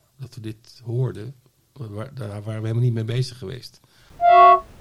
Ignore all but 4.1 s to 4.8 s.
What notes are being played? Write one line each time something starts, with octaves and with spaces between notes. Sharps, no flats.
F#4 E5 F5